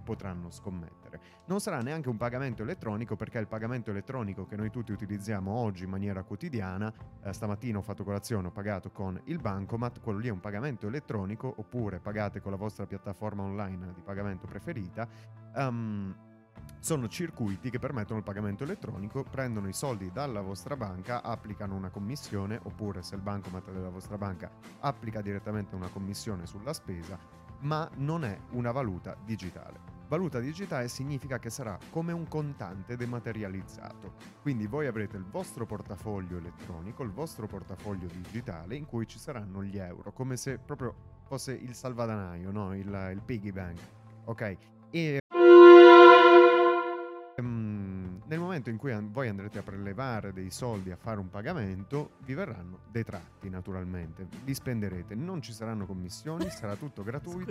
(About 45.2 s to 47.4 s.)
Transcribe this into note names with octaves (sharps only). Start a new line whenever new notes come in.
F4 B4